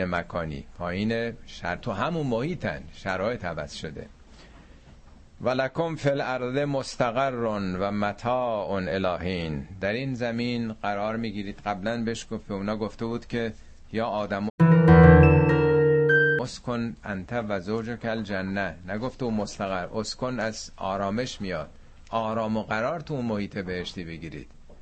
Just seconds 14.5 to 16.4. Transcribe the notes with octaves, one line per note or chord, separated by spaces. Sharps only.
E3
A#4
E2
D3
E7
A#4
G6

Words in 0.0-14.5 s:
مکانی پایین شر تو همون محیطن شرایط عوض شده. ولکم فی الارض مستقر و متاع الهین. در این زمین قرار می‌گیرید. قبلا بهش گفت اونا گفته بود که یا آدم